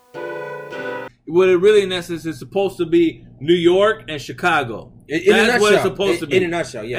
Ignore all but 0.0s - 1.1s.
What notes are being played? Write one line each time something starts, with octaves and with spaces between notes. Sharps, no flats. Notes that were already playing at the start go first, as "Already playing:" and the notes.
Already playing: B3
D3 F3 G#3 B4
B2 G3 C4 D#4 B4